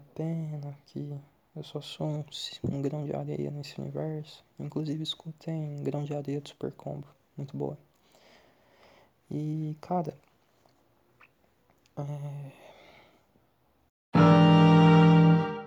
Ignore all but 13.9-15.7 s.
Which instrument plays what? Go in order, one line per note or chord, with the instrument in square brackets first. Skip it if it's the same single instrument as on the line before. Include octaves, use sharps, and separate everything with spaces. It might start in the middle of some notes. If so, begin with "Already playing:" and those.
[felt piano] G#2 D#3 E6 [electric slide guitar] E3 D4 D5 [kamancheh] G4 A#4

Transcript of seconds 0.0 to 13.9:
pena, que eu só sou um, um grão de areia nesse universo. Inclusive escutei um grão de areia do Super Combo, muito boa. E, cara, é...